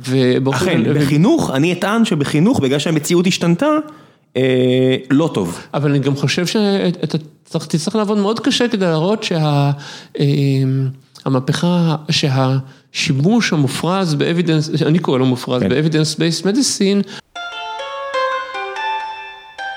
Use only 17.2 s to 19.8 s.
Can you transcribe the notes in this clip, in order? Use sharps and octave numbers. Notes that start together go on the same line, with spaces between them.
F5
A4
C#5
C5
F#6
G4
A5
A5
G5